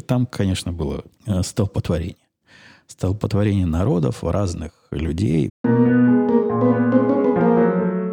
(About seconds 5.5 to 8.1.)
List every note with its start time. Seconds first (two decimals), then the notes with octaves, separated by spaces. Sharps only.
5.64 B2 A#3
5.85 B3
6.07 G#3
6.29 G#3 A#3
6.50 A#2
6.61 B3
6.71 B3
6.92 G#3 C4
7.09 C#4
7.14 G#3
7.24 B3
7.36 F3
7.41 A#3
7.57 F#3
7.78 A3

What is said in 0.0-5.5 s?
Там, конечно, было э, столпотворение. Столпотворение народов, разных людей.